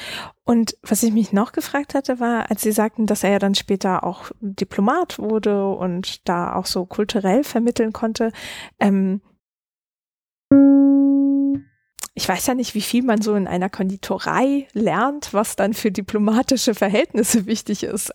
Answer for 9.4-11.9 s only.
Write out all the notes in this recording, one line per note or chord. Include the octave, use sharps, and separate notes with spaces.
C#4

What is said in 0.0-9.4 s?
Und was ich mich noch gefragt hatte, war, als Sie sagten, dass er ja dann später auch Diplomat wurde und da auch so kulturell vermitteln konnte. Ähm,